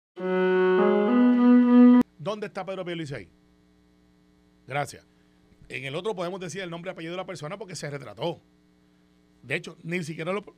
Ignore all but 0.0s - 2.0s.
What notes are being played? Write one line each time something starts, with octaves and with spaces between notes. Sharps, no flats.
F#3
G#3
B3
B3
B3